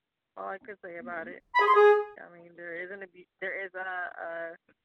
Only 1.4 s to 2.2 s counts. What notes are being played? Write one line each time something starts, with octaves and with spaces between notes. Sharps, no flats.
B5
G#4
C6
G#4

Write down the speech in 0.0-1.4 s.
all I could say about it.